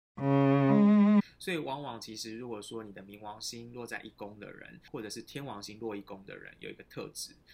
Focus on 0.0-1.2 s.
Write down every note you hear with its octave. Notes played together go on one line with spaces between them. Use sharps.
C#3
G#3